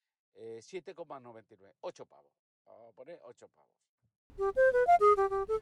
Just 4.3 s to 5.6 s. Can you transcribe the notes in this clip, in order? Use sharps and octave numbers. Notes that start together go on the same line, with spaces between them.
G4
C5
B4
F5
G#4
G4
G4
A4